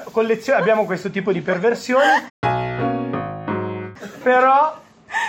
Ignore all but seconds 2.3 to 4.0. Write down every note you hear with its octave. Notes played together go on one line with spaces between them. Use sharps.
B1 G#5
B2 A#3 C#4
G#1
G#2 F#3